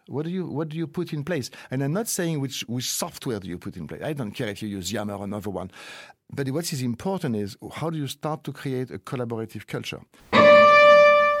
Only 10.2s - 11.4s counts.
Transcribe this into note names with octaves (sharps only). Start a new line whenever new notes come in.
D5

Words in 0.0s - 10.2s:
What do you, what do you put in place? And I'm not saying which, which software do you put in place. I don't care if you use Yammer or another one. But what is important is how do you start to create a collaborative culture?